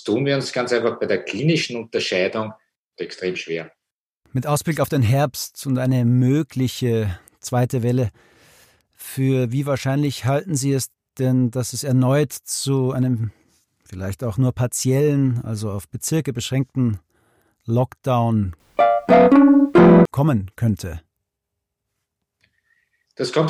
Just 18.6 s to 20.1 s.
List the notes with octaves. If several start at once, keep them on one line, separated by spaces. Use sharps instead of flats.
D5 F5
F#2 B3 E5 F5
C#4 D4
F3 G3 A3 B3 E4 F4